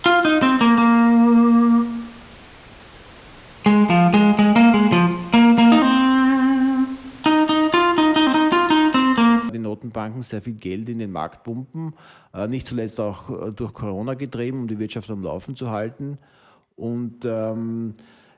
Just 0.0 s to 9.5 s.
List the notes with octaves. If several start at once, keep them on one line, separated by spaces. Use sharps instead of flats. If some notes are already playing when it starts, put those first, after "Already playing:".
F4
D#4
C4
A#3
A#3
G#3
F3
G#3
G#3
A#3
G#3
F3
A#3
A#3
D#4
C4
D#4
D#4
F4
D#4
D#4
C4
D#4
F4
D#4
C4
A#3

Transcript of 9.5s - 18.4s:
die Notenbanken sehr viel Geld in den Markt pumpen. Nicht zuletzt auch durch Corona getrieben, um die Wirtschaft am Laufen zu halten. Und ähm,